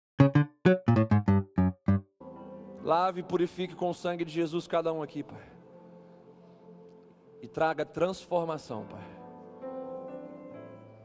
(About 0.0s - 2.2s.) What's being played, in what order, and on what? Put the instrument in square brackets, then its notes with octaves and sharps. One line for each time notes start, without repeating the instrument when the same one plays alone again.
[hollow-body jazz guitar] C#3
D3
F#3
A#2
A2
G#2
G2
F#2
G2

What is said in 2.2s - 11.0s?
Lave e purifique com o sangue de Jesus cada um aqui, Pai. E traga transformação, Pai